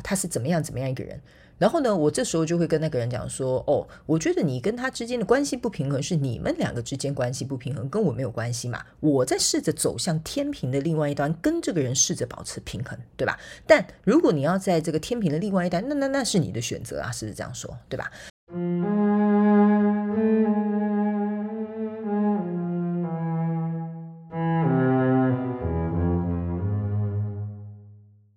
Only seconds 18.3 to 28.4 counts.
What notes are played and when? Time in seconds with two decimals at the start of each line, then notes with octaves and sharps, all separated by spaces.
18.51 F3
18.83 G#3
20.12 A3
20.44 G#3
21.41 A3
22.06 G#3
22.38 F3
23.03 E3
24.32 E3
24.65 C3
25.30 B2
25.61 E2
25.94 F2
26.27 F2
26.59 G#2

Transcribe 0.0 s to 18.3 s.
她是怎么样怎么样一个人？然后呢，我这时候就会跟那个人讲说，哦，我觉得你跟他之间的关系不平衡，是你们两个之间关系不平衡，跟我没有关系嘛。我在试着走向天平的另外一端，跟这个人试着保持平衡，对吧？但如果你要在这个天平的另外一端，那那那是你的选择啊，是这样说，对吧？